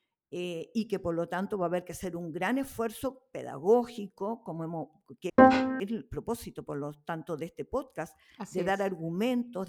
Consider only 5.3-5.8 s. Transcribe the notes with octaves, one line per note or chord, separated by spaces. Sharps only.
C4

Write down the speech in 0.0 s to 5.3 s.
eh, y que por lo tanto va a haber que hacer un gran esfuerzo pedagógico, como hemos, que